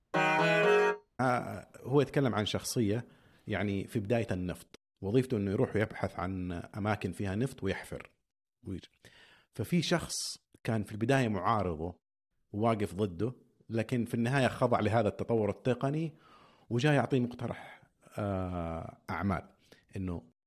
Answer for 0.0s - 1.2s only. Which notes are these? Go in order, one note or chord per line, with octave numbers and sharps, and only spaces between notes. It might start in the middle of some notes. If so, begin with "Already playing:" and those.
D#3 F#3
E3 G#3
F#3 A#3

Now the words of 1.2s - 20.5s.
ها- هو يتكلم عن شخصية يعني في بداية النفط وظيفته إنه يروح يبحث عن أماكن فيها نفط ويحفر ويجي. ففي شخص كان في البداية معارضه وواقف ضده لكن في النهاية خضع لهذا التطور التقني وجاء يعطيه مقترح آه، أعمال إنه